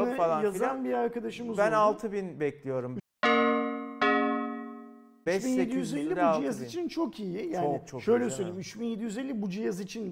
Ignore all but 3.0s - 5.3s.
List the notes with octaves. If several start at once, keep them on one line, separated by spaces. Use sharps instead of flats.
A#3 C#4 A#4
A#3 C#4 G#4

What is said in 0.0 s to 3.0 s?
yok falan yazan filan. bir arkadaşımız Ben oldu. 6000 bekliyorum.